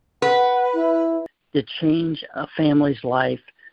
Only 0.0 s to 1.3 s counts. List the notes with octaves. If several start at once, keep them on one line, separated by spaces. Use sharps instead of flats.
B4 F#5
E4